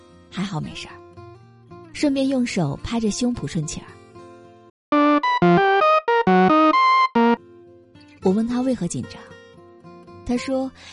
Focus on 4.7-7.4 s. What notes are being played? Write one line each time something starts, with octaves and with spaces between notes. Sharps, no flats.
D4
B5
F3
G4
D#5
A#4
F#3
D#4
C6
A#3